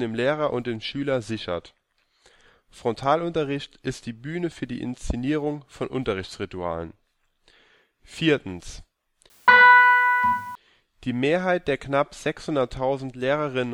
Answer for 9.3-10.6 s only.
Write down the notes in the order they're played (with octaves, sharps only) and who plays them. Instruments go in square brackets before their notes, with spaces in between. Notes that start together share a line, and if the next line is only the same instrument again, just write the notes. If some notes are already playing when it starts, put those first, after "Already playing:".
[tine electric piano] B5 F#6 B6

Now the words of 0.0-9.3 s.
dem Lehrer und dem Schüler sichert. Frontalunterricht ist die Bühne für die Inszenierung von Unterrichtsritualen Viertens.